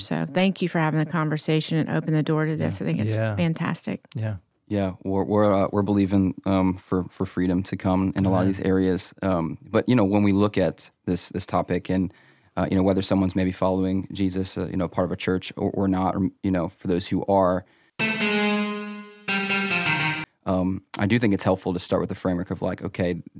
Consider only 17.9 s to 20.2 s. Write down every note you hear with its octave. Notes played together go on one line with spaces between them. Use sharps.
A3
G#3
G3
G3
F3
D#3
D#3